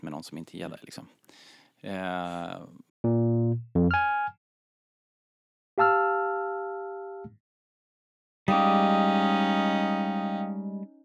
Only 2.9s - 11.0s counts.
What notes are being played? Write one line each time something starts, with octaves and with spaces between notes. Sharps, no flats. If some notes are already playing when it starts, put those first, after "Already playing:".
A#2
F2
G#5 F6
G4 F5 A5 E6 F6
G3 G#3 C#4 D#4 F5 G5 D6 D#6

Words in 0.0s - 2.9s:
med någon som inte jedi liksom. Eh,